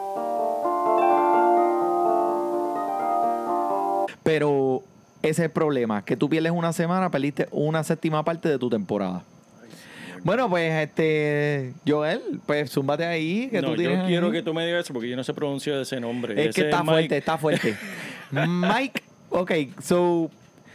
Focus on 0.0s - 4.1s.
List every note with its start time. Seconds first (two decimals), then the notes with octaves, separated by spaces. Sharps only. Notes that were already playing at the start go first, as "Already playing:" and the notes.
Already playing: G3 G5
0.15 A#3 D#4
0.38 A3
0.62 D4 F4
0.86 A3 F5
0.98 G5 A5
1.10 D4 F4
1.17 F5
1.33 A#3 F5
1.57 D#4 D#5
1.81 F3
2.05 A3 D4
2.28 A#3
2.52 D4 F4
2.65 F5
2.75 G3 D#5
2.88 G5
2.99 A#3 D#4 F5
3.11 D#5
3.22 A#3 G5
3.46 D4 F4
3.70 G3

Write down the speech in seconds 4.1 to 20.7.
Pero ese es el problema, que tú pierdes una semana, perdiste una séptima parte de tu temporada. Bueno, pues este Joel, pues zúmbate ahí que no, tú tienes yo quiero que tú me digas eso porque yo no sé pronunciar ese nombre. Es Ese que está fuerte, está fuerte. Mike, ok, so